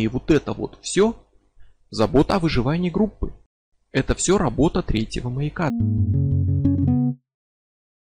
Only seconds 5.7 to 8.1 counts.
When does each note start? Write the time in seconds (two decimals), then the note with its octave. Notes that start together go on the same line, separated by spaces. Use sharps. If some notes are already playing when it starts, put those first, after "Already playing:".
Already playing: A#3
5.80 G#2
5.98 F#2
6.14 C#3
6.31 F#2
6.48 C#3
6.64 F#2 C#4
6.78 C#3 C#4
6.87 B3